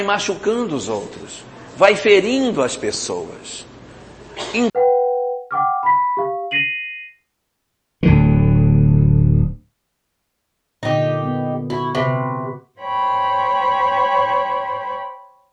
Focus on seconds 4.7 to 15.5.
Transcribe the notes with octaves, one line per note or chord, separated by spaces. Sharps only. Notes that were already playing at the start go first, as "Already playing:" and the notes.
B4 F#5 G5
F#5 G5 D6 F6
B5 B6
G4 F5
A#6 C7 D#7 F#7
D1 D2 D3
A#2 D3 D#4 G4
B3
E4 F#4
C3 B4
C5 C#5 G5 B5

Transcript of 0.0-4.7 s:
machucando os outros, vai ferindo as pessoas. Em